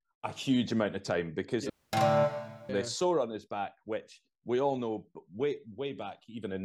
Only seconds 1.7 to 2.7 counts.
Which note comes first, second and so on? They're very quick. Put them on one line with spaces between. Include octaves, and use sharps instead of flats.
A2 F3 D3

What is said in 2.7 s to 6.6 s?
of this sore on his back, which we all know way way back, even in